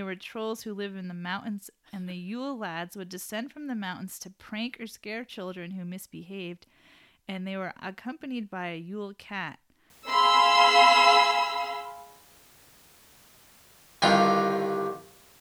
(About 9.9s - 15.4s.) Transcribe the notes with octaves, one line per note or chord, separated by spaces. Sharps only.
G#4 F5 B5 C6 E6
C2 G2 D3 D#3 F4 G5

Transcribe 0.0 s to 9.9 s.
were trolls who live in the mountains. And the Yule Lads would descend from the mountains to prank or scare children who misbehaved and they were accompanied by a Yule cat,